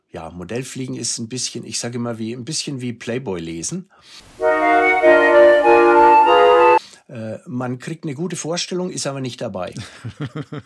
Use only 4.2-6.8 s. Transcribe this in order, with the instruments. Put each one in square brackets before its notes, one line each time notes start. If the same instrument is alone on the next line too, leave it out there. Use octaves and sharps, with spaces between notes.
[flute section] D#4 F#4 A#4 D#5
F5
F#5
D4 F4 A#4 D#5
D5
D4 F4 A#4 G#5
A5
F4 G#4 B4 A#5
A5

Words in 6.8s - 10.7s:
Äh, man kriegt eine gute Vorstellung, ist aber nicht dabei.